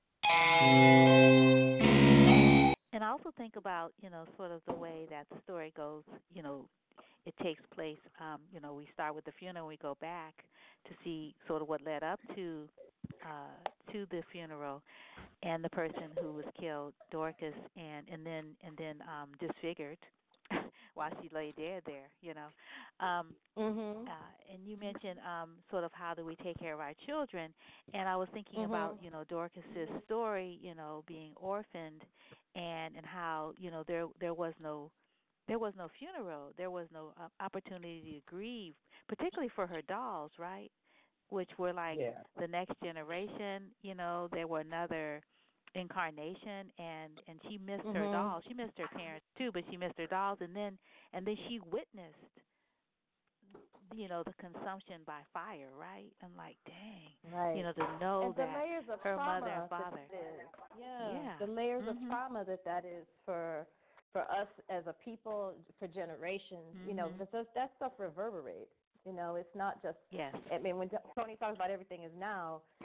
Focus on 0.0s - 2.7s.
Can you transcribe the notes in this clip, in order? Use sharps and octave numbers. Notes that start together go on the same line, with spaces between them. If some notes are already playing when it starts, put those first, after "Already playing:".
E5 G#5
C3
C5
C#2 A3 B3
F#5 G5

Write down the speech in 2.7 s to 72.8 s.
and I also think about you know sort of the way that the story goes. You know, it takes place. Um, you know, we start with the funeral, we go back to see sort of what led up to uh to the funeral and the person who was killed, Dorcas, and and then and then um disfigured while she lay dead there, you know. Um mhm. uh and you mentioned um sort of how do we take care of our children and I was thinking mm-hmm. about, you know, Dorcas's story, you know, being orphaned and and how, you know, there there was no there was no funeral, there was no uh, opportunity to grieve, particularly for her dolls, right? Which were like yeah. the next generation, you know, they were another incarnation and and she missed mm-hmm. her dolls she missed her parents too but she missed her dolls and then and then she witnessed you know the consumption by fire right i'm like dang right. you know to know and that the layers of her mother and father yeah. yeah the layers mm-hmm. of trauma that that is for for us as a people for generations mm-hmm. you know because mm-hmm. that stuff reverberates you know, it's not just. Yes. I mean, when Toni talks about everything is now,